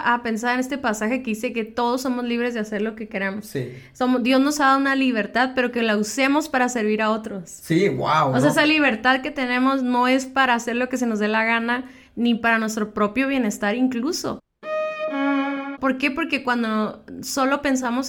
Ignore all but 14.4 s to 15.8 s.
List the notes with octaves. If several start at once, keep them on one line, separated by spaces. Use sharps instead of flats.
D#5
C#4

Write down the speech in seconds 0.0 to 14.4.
a pensar en este pasaje que dice que todos somos libres de hacer lo que queramos. Sí. Somos, Dios nos ha dado una libertad, pero que la usemos para servir a otros. Sí, wow. O sea, esa libertad que tenemos no es para hacer lo que se nos dé la gana, ni para nuestro propio bienestar incluso.